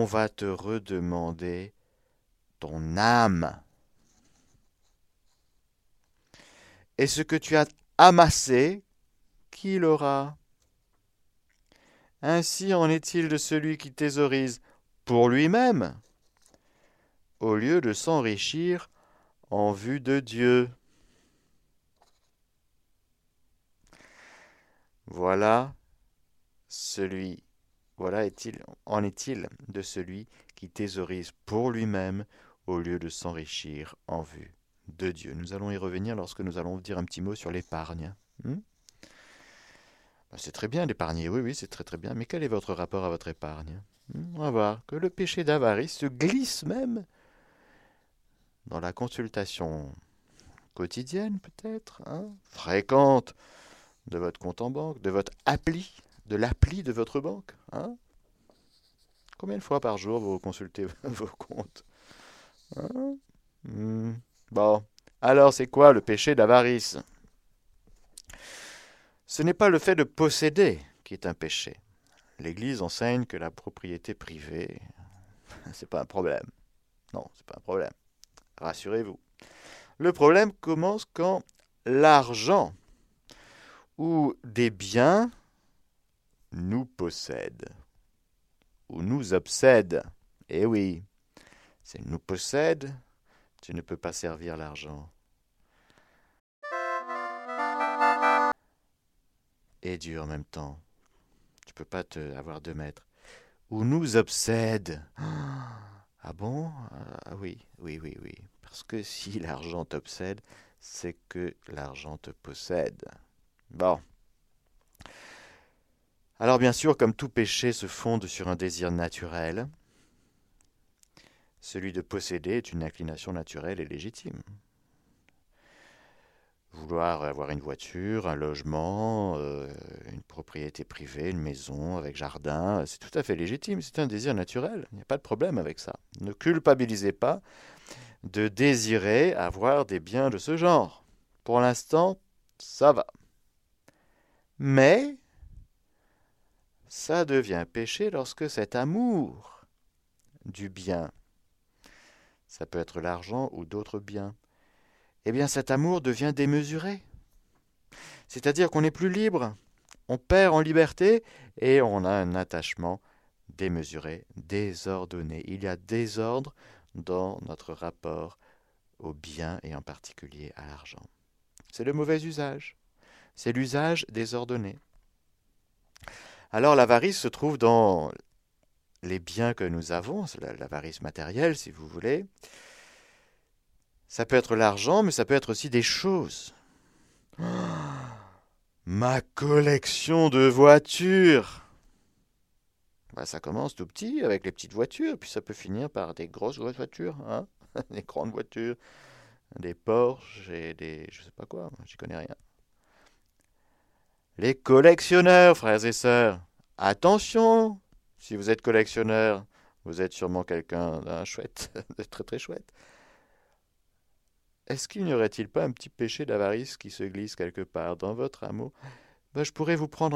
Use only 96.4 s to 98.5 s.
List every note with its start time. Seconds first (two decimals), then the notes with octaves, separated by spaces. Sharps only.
96.63 D5
96.71 F4 C5 E5
97.00 B3
97.09 E5
97.14 D5 F5
97.29 B3
97.48 E5
97.58 D4 D5 F5
97.80 E5 G5
97.87 B3
98.00 F5 A5
98.15 D4
98.22 E5 G5